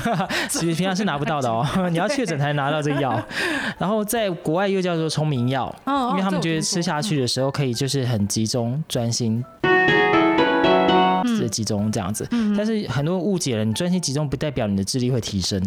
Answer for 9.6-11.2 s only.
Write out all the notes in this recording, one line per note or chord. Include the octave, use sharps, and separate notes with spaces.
F#3 F#4
F#3 G#4
E4 A4
C#4 B4
F#3 E5
F#3 F#5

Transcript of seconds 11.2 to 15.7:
的集中这样子。嗯但是很多人误解了，你专心集中不代表你的智力会提升。